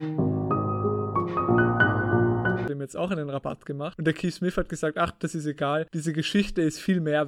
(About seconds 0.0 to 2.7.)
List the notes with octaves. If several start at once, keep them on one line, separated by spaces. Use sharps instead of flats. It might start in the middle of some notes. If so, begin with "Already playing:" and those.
Already playing: D#3
G#1
G#2 D#6
G#3
F3 C#6
D#6
A#1
F#6
G#2 F#6
A#1
F#3 F#6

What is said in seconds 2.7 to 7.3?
ihm jetzt auch einen Rabatt gemacht. Und der Keith Smith hat gesagt, ach, das ist egal, diese Geschichte ist viel mehr